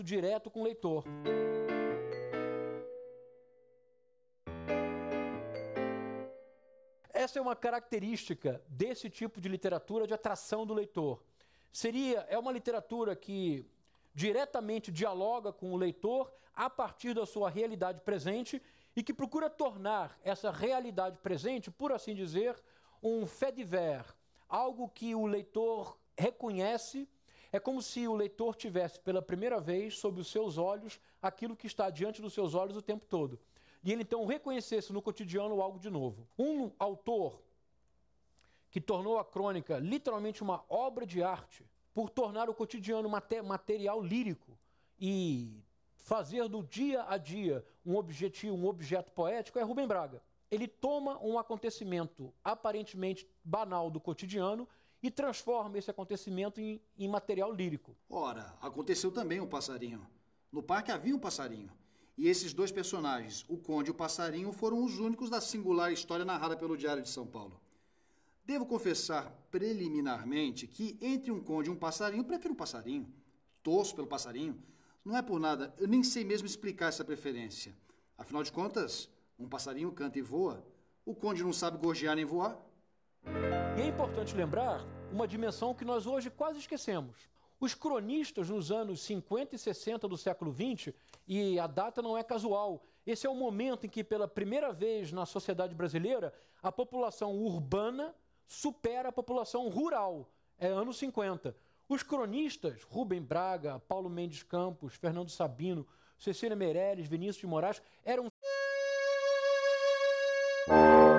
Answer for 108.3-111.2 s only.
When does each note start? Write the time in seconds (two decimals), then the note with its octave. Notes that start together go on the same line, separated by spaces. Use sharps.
108.43 C#5
110.69 D#2 D#3 C5 A5